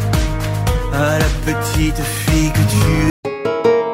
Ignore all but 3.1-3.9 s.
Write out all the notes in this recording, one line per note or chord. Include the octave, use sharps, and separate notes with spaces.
C#4 G#4
E4 A#4
A#3 A#4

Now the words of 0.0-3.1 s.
petite fille que tu